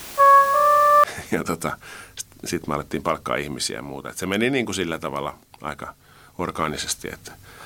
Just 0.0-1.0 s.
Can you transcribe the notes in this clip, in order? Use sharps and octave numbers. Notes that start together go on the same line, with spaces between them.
C#5
D5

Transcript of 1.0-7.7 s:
ja tota, sitten sit me alettiin palkkaa ihmisiä ja muuta. Et se meni niin kuin sillä tavalla aika orgaanisesti, että,